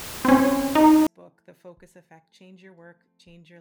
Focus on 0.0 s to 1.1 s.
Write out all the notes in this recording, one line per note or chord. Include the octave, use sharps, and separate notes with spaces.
C4
C#4
D#4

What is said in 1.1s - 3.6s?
book, The Focus Effect Change Your Work, Change Your